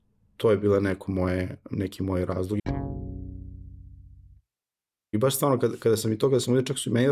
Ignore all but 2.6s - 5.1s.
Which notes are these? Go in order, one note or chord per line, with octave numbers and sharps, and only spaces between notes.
F#1 B1 C#3